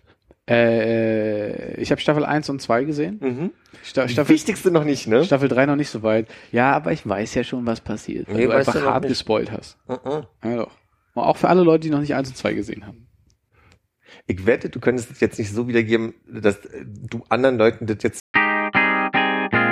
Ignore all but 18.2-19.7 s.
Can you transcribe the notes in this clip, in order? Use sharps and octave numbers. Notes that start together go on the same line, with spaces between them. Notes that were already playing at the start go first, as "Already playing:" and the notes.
G#3 D#4 G4
G3 C4 D#4 G#4
G3 C4 D#4 G#4
A#2 G#3 C4 F4 G#4